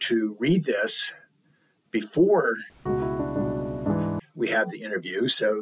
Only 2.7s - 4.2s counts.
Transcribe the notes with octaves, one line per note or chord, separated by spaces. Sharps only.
C#2 B2 F#4
E4
D4
C#2 B2 D4
G#2 E3 D4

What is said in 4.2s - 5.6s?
we have the interview so